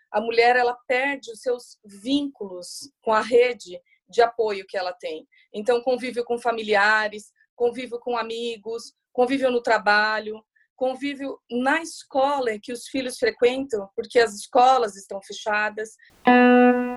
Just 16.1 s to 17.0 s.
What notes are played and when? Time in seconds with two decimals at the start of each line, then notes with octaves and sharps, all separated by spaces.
16.27 B3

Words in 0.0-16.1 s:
a mulher ela perde os seus vínculos com a rede de apoio que ela tem. Então, convívio com familiares, convívio com amigos, convívio no trabalho, convívio na escola que os filhos frequentam, porque as escolas estão fechadas,